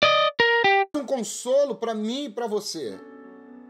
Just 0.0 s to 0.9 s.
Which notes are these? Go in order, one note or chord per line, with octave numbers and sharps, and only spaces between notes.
D5 D#5
A#4
G4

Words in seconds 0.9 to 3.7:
um consolo para mim e para você.